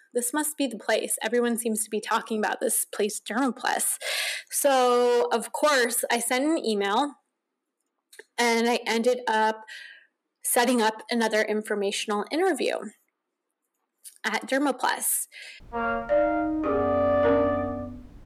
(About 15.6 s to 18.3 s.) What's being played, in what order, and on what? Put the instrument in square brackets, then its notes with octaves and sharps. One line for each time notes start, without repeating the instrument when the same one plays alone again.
[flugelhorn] A#3 [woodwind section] C#5 F6
[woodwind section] D#4 [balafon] D5 [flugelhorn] F5
[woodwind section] F#2 B3 [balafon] G4 G#4 [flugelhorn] D5
[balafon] C#4 D4 A#4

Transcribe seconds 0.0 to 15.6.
this must be the place. Everyone seems to be talking about this place Dermaplus. So, of course, I sent an email and I ended up setting up another informational interview at Dermaplus.